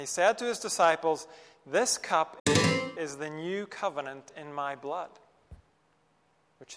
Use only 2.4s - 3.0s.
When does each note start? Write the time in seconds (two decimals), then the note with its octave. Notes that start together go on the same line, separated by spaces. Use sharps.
2.46 D3
2.55 E3
2.64 C4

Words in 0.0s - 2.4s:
he said to his disciples, This cup